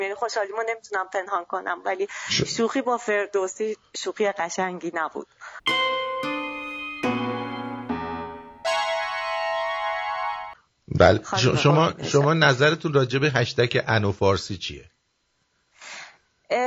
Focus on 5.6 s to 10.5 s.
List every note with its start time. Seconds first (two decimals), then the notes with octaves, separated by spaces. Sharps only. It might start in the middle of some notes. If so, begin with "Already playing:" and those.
5.67 B4 C5 F#5 C6
6.23 D4 D#6
7.03 A#2 B3 C#4 F#4 D#7
7.89 E2
8.65 E5 F#5 G#5 A#5 C6 C#6